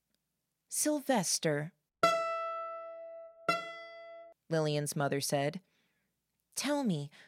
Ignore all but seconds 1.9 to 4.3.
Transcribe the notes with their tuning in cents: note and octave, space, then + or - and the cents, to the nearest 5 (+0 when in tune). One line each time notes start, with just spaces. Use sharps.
E5 +10
E5 +30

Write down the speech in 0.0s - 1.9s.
Sylvester,